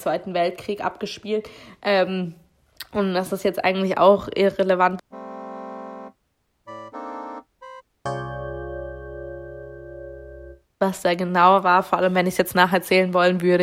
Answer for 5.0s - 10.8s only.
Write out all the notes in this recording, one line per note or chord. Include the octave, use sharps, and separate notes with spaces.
G3 A3 C4
A2 D5 B5
A#3 C4 D4 D#4 A4
C5 B5
C2 F4 G#4 C#5 D5 G6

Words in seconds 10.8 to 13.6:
was da genau war, vor allem wenn ich es jetzt nacherzählen wollen würde.